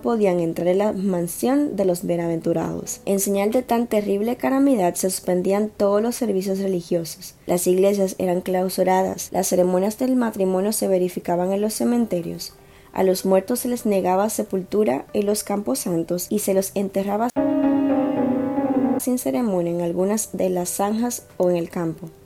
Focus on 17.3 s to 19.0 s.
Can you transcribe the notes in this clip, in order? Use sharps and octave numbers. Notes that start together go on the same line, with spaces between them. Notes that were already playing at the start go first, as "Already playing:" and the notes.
C#4 D#4
C#4 D#4
C4 D4
B3 C#4
C#4
C4
B3
A#3 C4